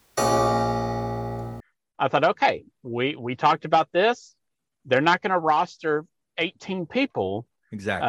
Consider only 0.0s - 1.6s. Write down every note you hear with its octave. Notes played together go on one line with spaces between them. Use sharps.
A#1 C#4 D#5 D6